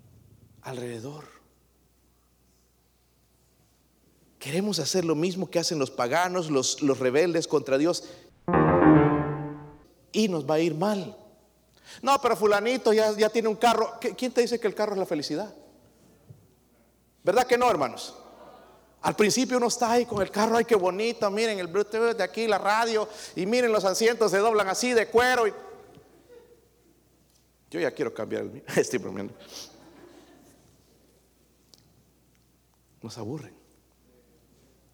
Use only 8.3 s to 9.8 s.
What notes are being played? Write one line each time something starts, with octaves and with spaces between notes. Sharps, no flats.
F3
D#2 D#3
F2 F3
D#2 D#3
D3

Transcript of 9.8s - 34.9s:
y nos va a ir mal. No, pero fulanito ya, ya tiene un carro. ¿Quién te dice que el carro es la felicidad? ¿Verdad que no, hermanos? Al principio uno está ahí con el carro, ay, qué bonito, miren el Bluetooth de aquí, la radio, y miren los asientos se doblan así de cuero. Yo ya quiero cambiar el estoy bromeando. Nos aburren.